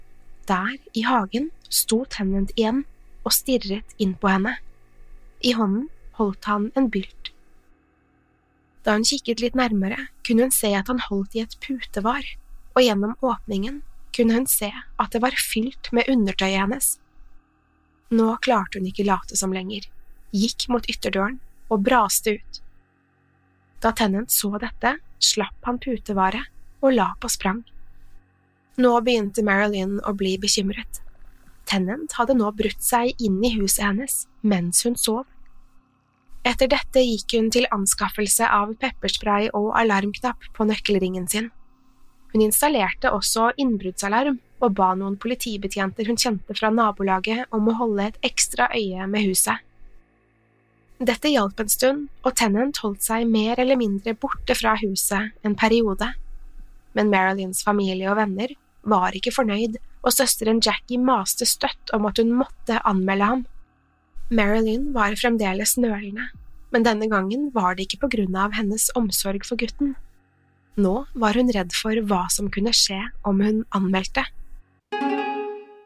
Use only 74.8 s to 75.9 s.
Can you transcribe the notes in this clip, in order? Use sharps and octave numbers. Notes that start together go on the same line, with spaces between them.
G#4
C#4
G4
G#4